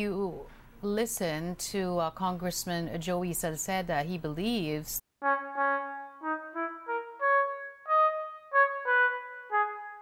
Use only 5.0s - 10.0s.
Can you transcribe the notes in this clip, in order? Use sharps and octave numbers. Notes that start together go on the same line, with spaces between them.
C#4
C#4
D#4
E4
A#4
C#5
D#5
C#5
B4
G#4